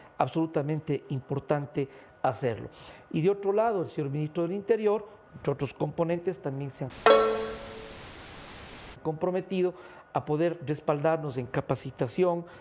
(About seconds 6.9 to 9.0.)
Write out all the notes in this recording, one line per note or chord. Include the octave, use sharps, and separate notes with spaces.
A3 C#5